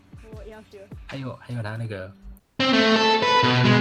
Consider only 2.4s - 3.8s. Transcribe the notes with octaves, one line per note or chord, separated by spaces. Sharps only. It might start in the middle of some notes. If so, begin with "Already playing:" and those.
C4
A3
A4
B4
B2
G#3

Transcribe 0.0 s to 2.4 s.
我要学。还有还有他那个